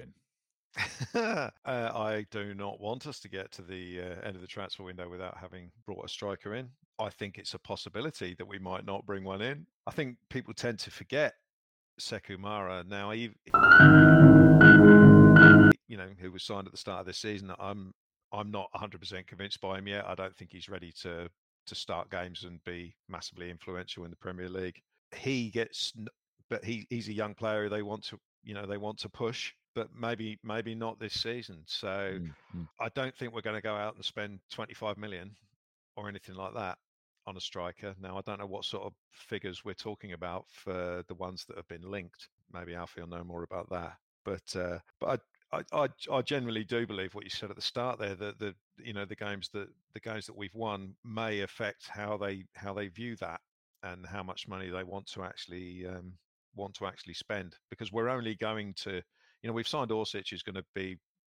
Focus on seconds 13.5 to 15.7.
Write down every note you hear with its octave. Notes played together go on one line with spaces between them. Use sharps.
E6
F6
F#6
G#1 G6
E3
G#1
E3
G#2 F#6
G#3
G#1
E3
F#6
G#2 F6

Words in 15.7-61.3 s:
know, who was signed at the start of this season. I'm I'm not 100% convinced by him yet. I don't think he's ready to to start games and be massively influential in the Premier League. He gets, but he he's a young player. They want to, you know, they want to push, but maybe maybe not this season. So mm-hmm. I don't think we're going to go out and spend 25 million or anything like that on a striker. Now I don't know what sort of figures we're talking about for the ones that have been linked. Maybe Alfie will know more about that. But uh, but I, I I generally do believe what you said at the start there that the you know the games that the games that we've won may affect how they how they view that and how much money they want to actually um, want to actually spend because we're only going to you know we've signed Orsic is going to be